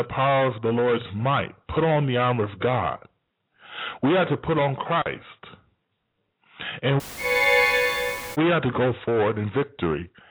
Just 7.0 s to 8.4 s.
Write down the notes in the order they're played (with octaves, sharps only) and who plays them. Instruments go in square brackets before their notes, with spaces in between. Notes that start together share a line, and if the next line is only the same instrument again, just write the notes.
[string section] B4 C#5 G#5 A6 C7 C#7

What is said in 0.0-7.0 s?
power of the Lord's might. Put on the armor of God. We have to put on Christ. And